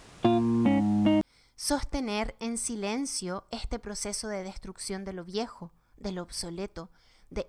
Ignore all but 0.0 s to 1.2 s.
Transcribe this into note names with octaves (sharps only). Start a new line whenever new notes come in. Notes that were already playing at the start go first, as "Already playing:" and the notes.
A#2 F4
G#2 C#4
D#4